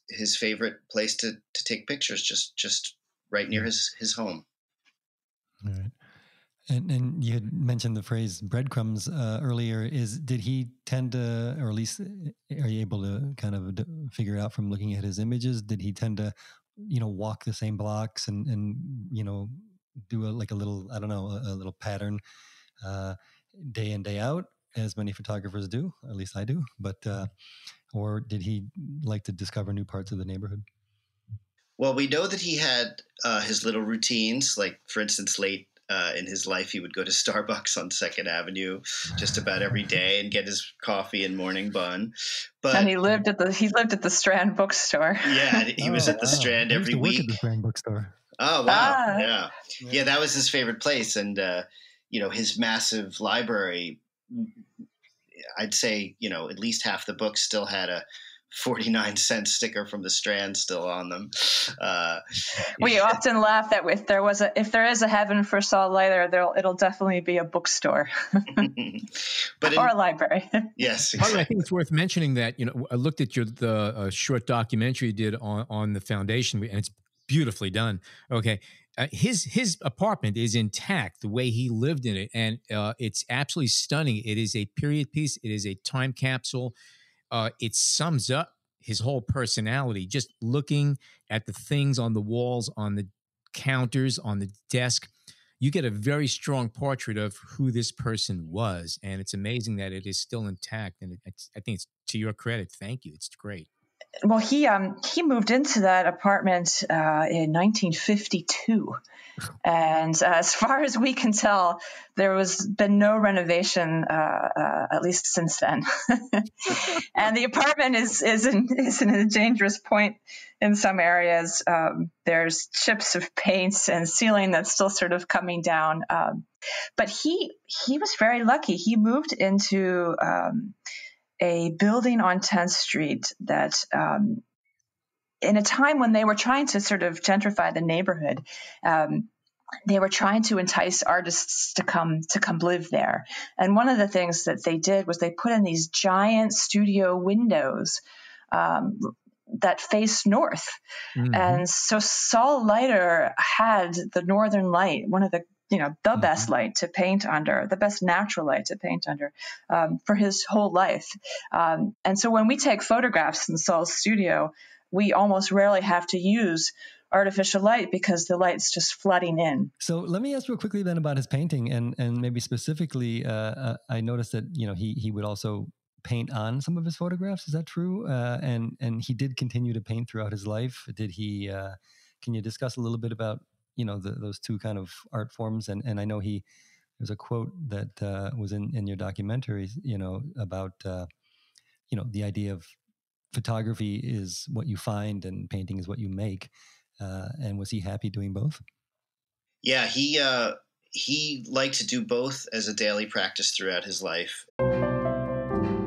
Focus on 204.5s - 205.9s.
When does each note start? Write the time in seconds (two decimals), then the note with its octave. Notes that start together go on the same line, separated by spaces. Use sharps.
204.59 C2 B2 F#3 C5
204.82 D5
205.05 E5
205.28 C5
205.50 A1 G2 F#3 G4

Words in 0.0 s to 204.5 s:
his favorite place to to take pictures, just just right near his his home. All right. And, and you had mentioned the phrase breadcrumbs uh, earlier. Is did he tend to, or at least are you able to kind of figure out from looking at his images? Did he tend to, you know, walk the same blocks and and you know do a like a little I don't know a, a little pattern uh, day in day out as many photographers do. At least I do. But uh, or did he like to discover new parts of the neighborhood? Well, we know that he had uh, his little routines, like for instance, late uh, in his life, he would go to Starbucks on Second Avenue just about every day and get his coffee and morning bun. But and he lived at the he lived at the Strand bookstore. Yeah, he oh, was at the wow. Strand every week. at the Strand bookstore. Oh wow! Ah. Yeah. yeah, that was his favorite place, and uh, you know his massive library. I'd say you know at least half the books still had a 49 cent sticker from the strand still on them. Uh, we yeah. often laugh that if there was a if there is a heaven for Saul Leiter, there it'll definitely be a bookstore, but in, or a library. yes, exactly. I think it's worth mentioning that you know I looked at your the uh, short documentary you did on on the foundation, and it's beautifully done. Okay, uh, his his apartment is intact the way he lived in it, and uh, it's absolutely stunning. It is a period piece. It is a time capsule uh, it sums up his whole personality. Just looking at the things on the walls, on the counters, on the desk, you get a very strong portrait of who this person was. And it's amazing that it is still intact. And I think it's to your credit. Thank you. It's great well, he um, he moved into that apartment uh, in 1952, and uh, as far as we can tell, there was been no renovation uh, uh at least since then. and the apartment is is in, is in a dangerous point in some areas. Um, there's chips of paint and ceiling that's still sort of coming down. Um, but he he was very lucky. He moved into um, a building on 10th Street that, um, in a time when they were trying to sort of gentrify the neighborhood, um, they were trying to entice artists to come to come live there. And one of the things that they did was they put in these giant studio windows um, that faced north. Mm-hmm. And so Saul Leiter had the northern light, one of the you know the mm-hmm. best light to paint under, the best natural light to paint under um, for his whole life. Um, and so when we take photographs in Saul's studio, we almost rarely have to use artificial light because the light's just flooding in. So let me ask real quickly then about his painting, and and maybe specifically, uh, uh, I noticed that you know he he would also paint on some of his photographs. Is that true? Uh, and and he did continue to paint throughout his life. Did he? Uh, can you discuss a little bit about you know the, those two kind of art forms? And and I know he there's a quote that uh, was in in your documentary, you know, about uh, you know the idea of photography is what you find and painting is what you make. Uh, and was he happy doing both? Yeah, he uh, he liked to do both as a daily practice throughout his life,